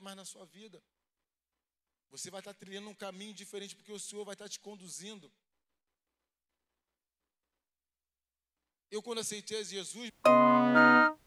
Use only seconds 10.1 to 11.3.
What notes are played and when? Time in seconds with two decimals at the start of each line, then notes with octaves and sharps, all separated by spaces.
10.25 C#3 B3 D#5 C6
10.75 D#4 F6